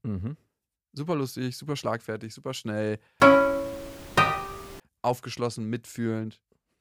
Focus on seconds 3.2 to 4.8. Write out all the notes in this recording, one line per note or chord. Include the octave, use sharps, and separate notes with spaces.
C#4 E4
G4 D#5